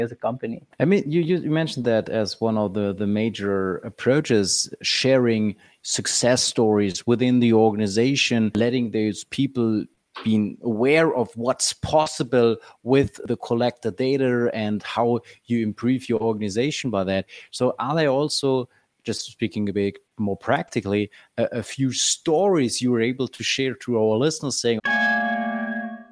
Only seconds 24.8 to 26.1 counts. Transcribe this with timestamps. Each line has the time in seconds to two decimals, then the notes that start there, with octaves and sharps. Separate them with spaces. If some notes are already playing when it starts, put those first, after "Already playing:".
24.85 G3 A3 A#3 C#5 G#5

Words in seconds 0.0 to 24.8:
as a company. I mean you, you mentioned that as one of the the major approaches sharing success stories within the organization letting those people being aware of what's possible with the collector data and how you improve your organization by that so are there also just speaking a bit more practically, a, a, few stories you were able to share to our listeners saying,